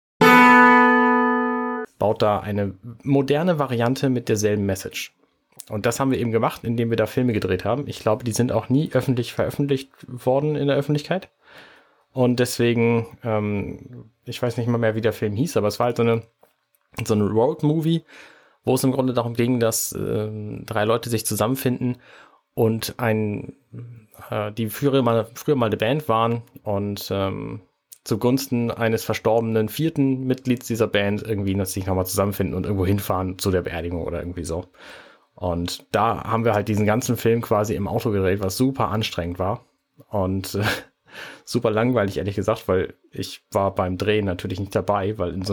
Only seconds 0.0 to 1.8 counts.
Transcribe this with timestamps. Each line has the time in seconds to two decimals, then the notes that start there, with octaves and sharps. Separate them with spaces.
0.21 B3 A4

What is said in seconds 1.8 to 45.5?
baut da eine moderne Variante mit derselben Message. Und das haben wir eben gemacht, indem wir da Filme gedreht haben. Ich glaube, die sind auch nie öffentlich veröffentlicht worden in der Öffentlichkeit. Und deswegen, ähm, ich weiß nicht mal mehr, wie der Film hieß, aber es war halt so eine, so eine Road-Movie, wo es im Grunde darum ging, dass äh, drei Leute sich zusammenfinden und ein, äh, die früher mal, früher mal eine Band waren und ähm, zugunsten eines verstorbenen vierten Mitglieds dieser Band irgendwie sich nochmal zusammenfinden und irgendwo hinfahren zu der Beerdigung oder irgendwie so. Und da haben wir halt diesen ganzen Film quasi im Auto gedreht, was super anstrengend war und äh, super langweilig, ehrlich gesagt, weil ich war beim Drehen natürlich nicht dabei, weil in so